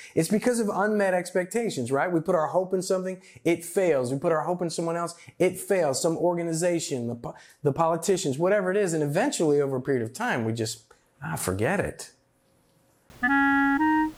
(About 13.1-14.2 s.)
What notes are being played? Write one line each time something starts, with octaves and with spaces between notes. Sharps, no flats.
B3
C#4
D#4